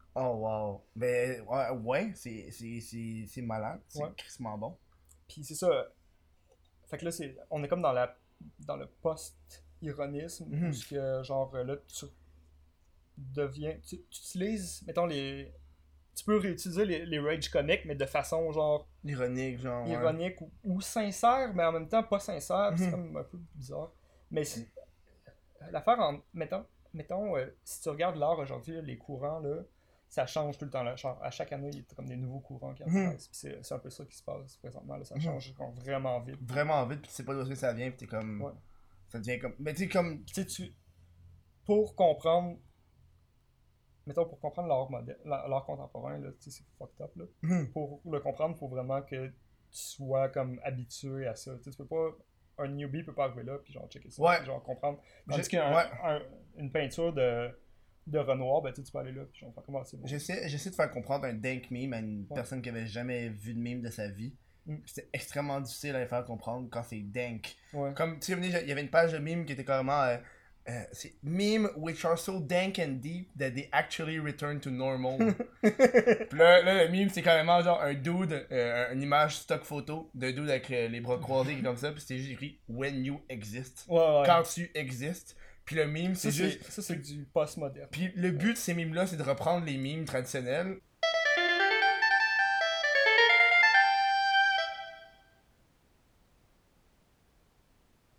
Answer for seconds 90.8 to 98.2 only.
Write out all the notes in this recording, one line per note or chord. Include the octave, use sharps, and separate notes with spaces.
E5
E5
D5
F4
F4
G4
A4
G5
A5
G5
A5
G5
E5
D5
C#5
A4
A#4
F5
F5
F5
A5
G5
E5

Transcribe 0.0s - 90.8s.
Oh wow. Ben ouais, ouais c'est, c'est, c'est, c'est malade. C'est Ouais. crissement bon. Puis c'est ça. Fait que là, c'est, on est comme dans, la, dans le post-ironisme. Où ce que, genre, là, tu deviens. Tu, tu utilises, mettons, les. Tu peux réutiliser les, les rage comics, mais de façon, genre, Ironique, genre. ouais. ironique ou, ou sincère, mais en même temps pas sincère. C'est Mhm. comme un peu bizarre. Mais c'est- l'affaire en. Mettons, mettons euh, si tu regardes l'art aujourd'hui, les courants, là, ça change tout le temps. Là. Genre, à chaque année, il y a comme des nouveaux courants qui Mhm. apparaissent. Puis c'est, c'est un peu ça qui se passe présentement. Là. Ça Mhm. change vraiment vite. Vraiment vite, pis tu sais pas d'où ça vient, pis t'es comme. Ouais. Ça devient comme. Mais tu comme. Puis tu. Pour comprendre. Mettons, pour comprendre l'art moderne, l'art contemporain, là, tu sais, c'est fucked up. Là. Mhm. Pour le comprendre, il faut vraiment que tu sois comme habitué à ça. Tu sais, tu peux pas. Un newbie peut pas arriver là, puis genre checker ça, Ouais. puis genre comprendre. Tandis qu'une ouais. peinture de, de Renoir, ben tu peux aller là, puis genre comment c'est beau. J'essaie, j'essaie de faire comprendre un dank meme à une Ouais. personne qui avait jamais vu de meme de sa vie. Mm. C'est extrêmement difficile à les faire comprendre quand c'est dank. Comme, tu sais, il y avait une page de meme qui était carrément. euh, euh, c'est meme which are so dank and deep that they actually return to normal. Puis là, là, le meme, c'est carrément genre un dude, euh, une image stock photo de dude avec euh, les bras croisés comme ça, puis c'est juste écrit When you exist. Ouais, ouais. Quand tu existes. Puis le meme, c'est juste. ça, c'est du post-moderne. Puis le but de ces memes-là, c'est de reprendre les memes traditionnels.